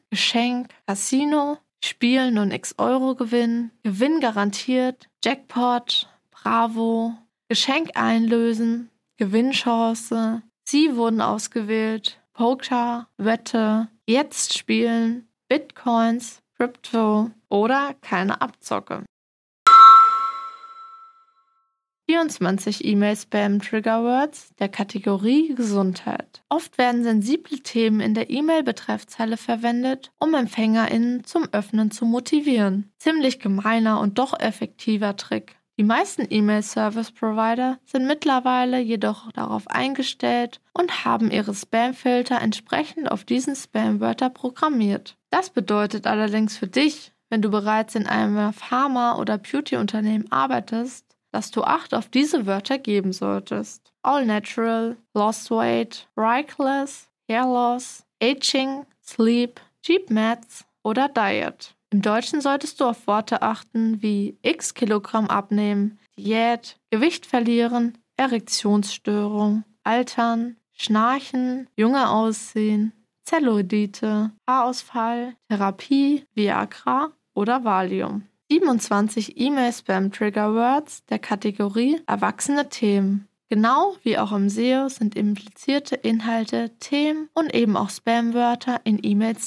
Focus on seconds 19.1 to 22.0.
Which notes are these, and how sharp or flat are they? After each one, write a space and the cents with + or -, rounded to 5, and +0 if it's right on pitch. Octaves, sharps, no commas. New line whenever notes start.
C#6 -20 E6 +15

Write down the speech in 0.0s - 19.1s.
Geschenk, Casino, Spielen und x Euro Gewinn, Gewinn garantiert, Jackpot, Bravo, Geschenk einlösen, Gewinnchance, Sie wurden ausgewählt, Poker, Wette, jetzt spielen, Bitcoins, Crypto oder keine Abzocke.